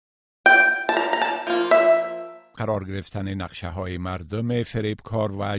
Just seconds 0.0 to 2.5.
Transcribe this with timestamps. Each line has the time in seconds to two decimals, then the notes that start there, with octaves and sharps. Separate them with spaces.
0.46 G5
0.89 A5
0.97 A#5
1.13 A#5
1.22 A5
1.47 F3 A#3 F4
1.71 E5